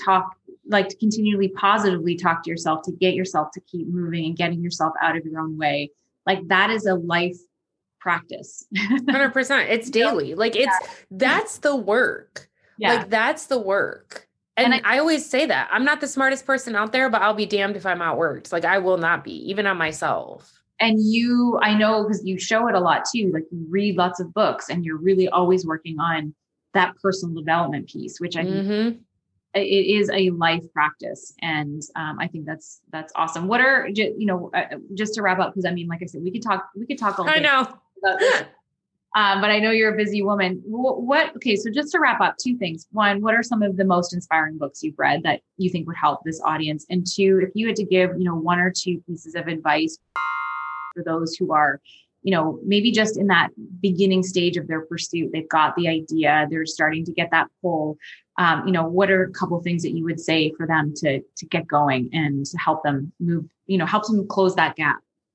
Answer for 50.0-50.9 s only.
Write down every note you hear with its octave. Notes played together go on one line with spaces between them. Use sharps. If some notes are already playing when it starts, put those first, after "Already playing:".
A#5 C6 C#6 D#6 F6 C7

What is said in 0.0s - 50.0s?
talk, like to continually positively talk to yourself, to get yourself to keep moving and getting yourself out of your own way. Like that is a life practice. 100%. It's daily. Like it's yeah. that's the work. Yeah. Like that's the work. And, and I, I, always say that. I'm not the smartest person out there, but I'll be damned if I'm outworked. Like I will not be, even on myself. And you, I know because you show it a lot too. Like you read lots of books and you're really always working on that personal development piece, which I mm-hmm. think it is a life practice and um, i think that's that's awesome what are you know uh, just to wrap up because i mean like i said we could talk we could talk all day. i know um, but I know you're a busy woman. What, what, okay, so just to wrap up, two things. One, what are some of the most inspiring books you've read that you think would help this audience? And two, if you had to give, you know, one or two pieces of advice